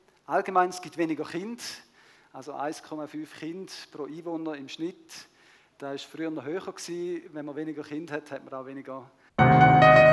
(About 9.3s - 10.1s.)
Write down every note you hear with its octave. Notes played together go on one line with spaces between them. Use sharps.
D2 C3 D#3 F#5
F#5
D#5
D#5